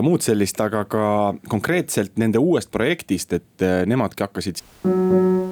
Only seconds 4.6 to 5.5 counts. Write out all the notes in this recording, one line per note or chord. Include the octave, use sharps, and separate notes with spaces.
F#3
F#3